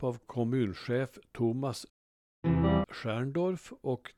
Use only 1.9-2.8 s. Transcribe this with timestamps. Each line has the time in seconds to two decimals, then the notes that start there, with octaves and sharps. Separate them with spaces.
2.44 E2 C3 E3
2.63 F3 G3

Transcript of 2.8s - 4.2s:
Stjerndorf och